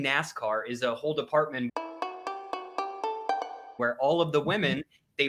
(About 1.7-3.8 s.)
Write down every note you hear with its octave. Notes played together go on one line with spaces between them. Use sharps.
E4
F#4
G4
F#4
G4
A4
G5
F#5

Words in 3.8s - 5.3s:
where all of the mm-hmm. women, they